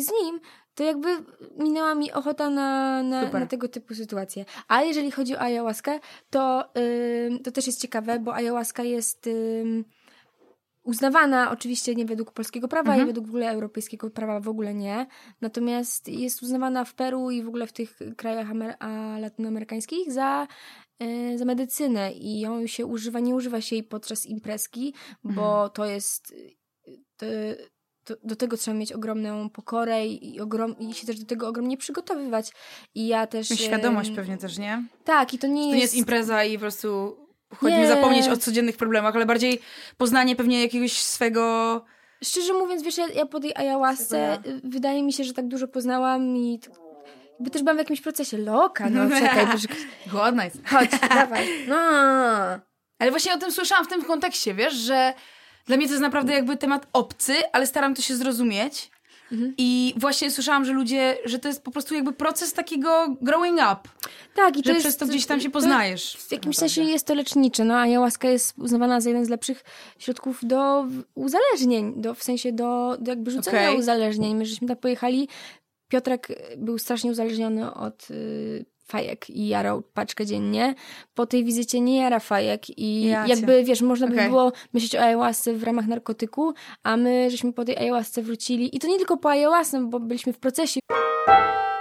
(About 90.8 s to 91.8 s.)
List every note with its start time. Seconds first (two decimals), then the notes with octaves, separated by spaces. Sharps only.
90.90 A#4 C5 D#5 C#6
91.27 G4 A4 B4 E5 G5 E6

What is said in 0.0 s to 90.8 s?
z nim, to jakby minęła mi ochota na, na, na tego typu sytuacje. A jeżeli chodzi o ayahuaskę, to, ym, to też jest ciekawe, bo ayahuasca jest ym, uznawana oczywiście nie według polskiego prawa Mhm. i według w ogóle europejskiego prawa w ogóle nie. Natomiast jest uznawana w Peru i w ogóle w tych krajach amer- a latynoamerykańskich za, y, za medycynę i ją się używa, nie używa się jej podczas imprezki, bo Mhm. to jest to, to, do tego trzeba mieć ogromną pokorę i, ogrom, i się też do tego ogromnie przygotowywać. I ja też... Świadomość em, pewnie też, nie? Tak, i to nie To jest... nie jest impreza i po prostu chodźmy Nie. zapomnieć o codziennych problemach, ale bardziej poznanie pewnie jakiegoś swego... Szczerze mówiąc, wiesz, ja, ja po tej ayahuasce y, wydaje mi się, że tak dużo poznałam i jakby też byłam w jakimś procesie loka, no czekaj, Głodna jest. chodź, dawaj, no. Ale właśnie o tym słyszałam w tym kontekście, wiesz, że Dla mnie to jest naprawdę jakby temat obcy, ale staram to się zrozumieć. Mhm. I właśnie słyszałam, że ludzie, że to jest po prostu jakby proces takiego growing up. Tak, i Że to jest, przez to gdzieś tam się poznajesz. W jakimś Naprawdę. sensie jest to lecznicze. No, ayahuasca jest uznawana za jeden z lepszych środków do uzależnień, do, w sensie do, do jakby rzucenia Okej. uzależnień. My żeśmy tam pojechali. Piotrek był strasznie uzależniony od y, fajek i jarał paczkę dziennie. Po tej wizycie nie jara fajek i Jacie. jakby, wiesz, można by było myśleć o ayahuasce w ramach narkotyku, a my żeśmy po tej ayahuasce wrócili i to nie tylko po ayahuasce, bo byliśmy w procesie